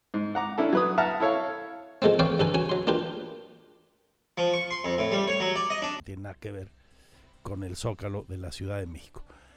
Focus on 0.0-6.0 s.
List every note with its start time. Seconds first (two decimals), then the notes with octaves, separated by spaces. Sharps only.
0.14 G#2
0.35 F#5 A#5 D6
0.58 C#4 D4 E4 A4
0.73 F#3 B4 D#6
0.98 E5 F#5 A5 A#5 F6
1.20 E4 A4 C#5 F5
2.02 F3 G#3 A3 B3 C4
2.19 C4 B4 C#5 D5 F5 G5
2.39 G2 D3 A4 B4 G#5
2.54 C#4 F#4 C#5 G#5
2.69 F#3 C6
2.87 A#3 D4 F4 G4 B4
4.38 F3
4.54 C#6
4.71 C6
4.85 F2
4.98 A2
5.12 G3
5.28 C#5
5.40 F#3
5.56 D5
5.70 D#5
5.82 D4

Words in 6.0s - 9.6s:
tiene nada que ver con el Zócalo de la Ciudad de México.